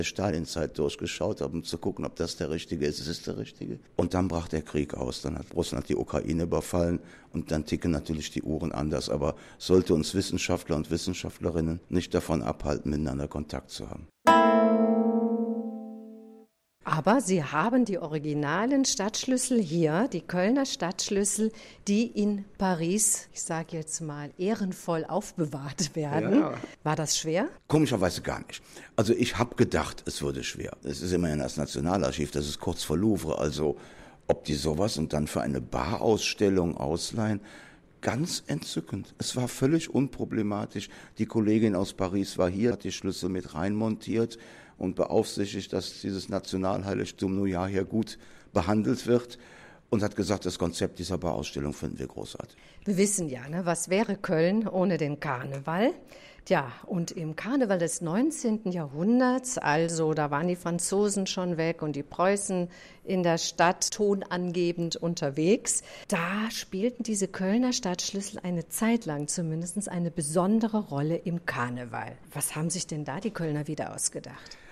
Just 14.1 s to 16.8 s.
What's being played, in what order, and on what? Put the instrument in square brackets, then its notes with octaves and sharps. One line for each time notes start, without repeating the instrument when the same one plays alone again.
[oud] A3 C4 [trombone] A#3 [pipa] E4